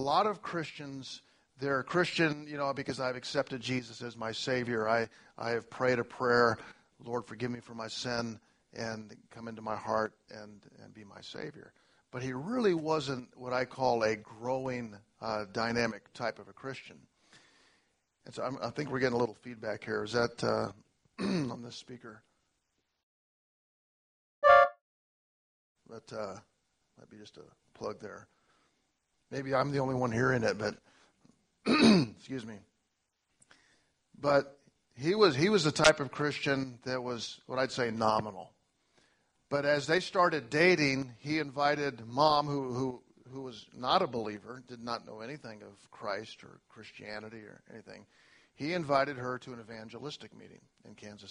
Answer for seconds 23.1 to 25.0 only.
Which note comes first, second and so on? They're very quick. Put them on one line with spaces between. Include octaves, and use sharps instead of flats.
D5 C#5 F5